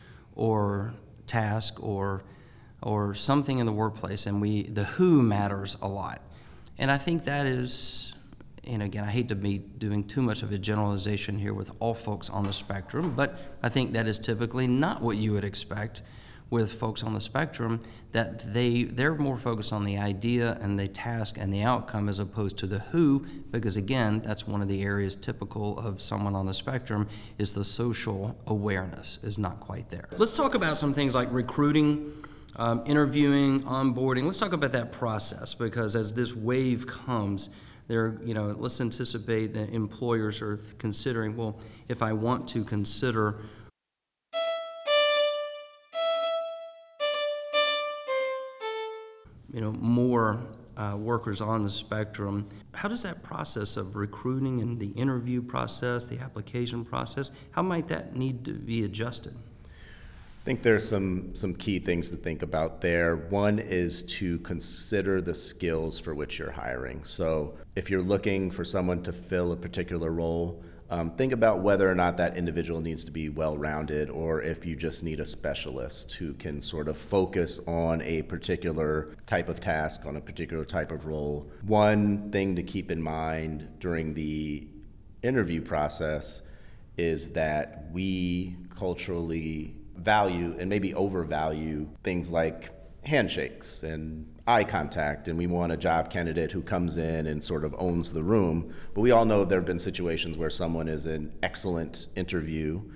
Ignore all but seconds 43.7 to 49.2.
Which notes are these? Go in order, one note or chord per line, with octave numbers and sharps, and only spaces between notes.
E5
D5
E5
D5
D5
C5
A4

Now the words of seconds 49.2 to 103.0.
you know more uh, workers on the spectrum. How does that process of recruiting and the interview process, the application process, how might that need to be adjusted? I think there's some some key things to think about there. One is to consider the skills for which you're hiring. So, if you're looking for someone to fill a particular role, um, think about whether or not that individual needs to be well rounded or if you just need a specialist who can sort of focus on a particular type of task, on a particular type of role. One thing to keep in mind during the interview process is that we culturally value and maybe overvalue things like handshakes and eye contact and we want a job candidate who comes in and sort of owns the room. But we all know there have been situations where someone is an excellent interview.